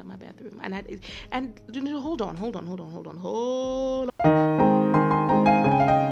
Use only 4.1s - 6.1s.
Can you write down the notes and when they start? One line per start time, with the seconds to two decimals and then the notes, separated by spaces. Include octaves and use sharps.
4.19 F5
4.24 D#3 D#5 G5
4.58 G#3 C4 G5 A#5
4.94 D#3 G#5 C6
5.11 G#5 C6
5.29 G#3 C4 G5 A#5
5.46 F5 G#5
5.64 C#3 G#5
5.71 G5
5.80 F5
5.88 D#5 G5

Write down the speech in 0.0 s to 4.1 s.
of my bathroom. And I, and hold on, hold on, hold on, hold on, hold